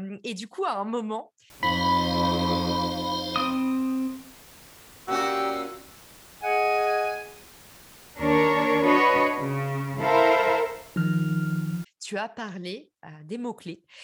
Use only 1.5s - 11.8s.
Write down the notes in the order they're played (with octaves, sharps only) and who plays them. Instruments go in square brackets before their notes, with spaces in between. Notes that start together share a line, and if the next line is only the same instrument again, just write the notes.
[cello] F2 [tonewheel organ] D#4 C5 F5 [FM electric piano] B5
[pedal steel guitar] C4 D#6
[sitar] A#2 C#4 F#4 [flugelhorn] G4 [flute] E6
[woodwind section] G#4 D#5 F#5 G#5
[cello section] D#2 D4 A#4 C#5
D4 F#4 B4 C#5 D#5
C#3
E4 A4 A#4 C5 E5 F5
[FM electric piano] D#3 F6 [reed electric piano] F3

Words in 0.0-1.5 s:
et du coup, à un moment,